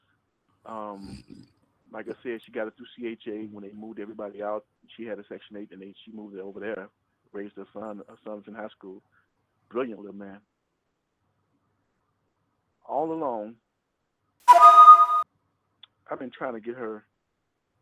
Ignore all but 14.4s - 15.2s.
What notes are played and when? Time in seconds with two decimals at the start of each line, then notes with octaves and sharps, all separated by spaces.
14.48 B5
14.54 F5
14.60 D#6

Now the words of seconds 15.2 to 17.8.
I've been trying to get her